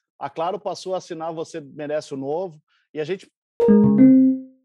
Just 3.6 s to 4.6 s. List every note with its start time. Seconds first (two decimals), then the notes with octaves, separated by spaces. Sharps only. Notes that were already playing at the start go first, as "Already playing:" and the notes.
Already playing: A#4
3.68 G#3
3.84 C#3
3.98 C4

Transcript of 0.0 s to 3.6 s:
a Claro passou a assinar Você Merece o Novo, e a gente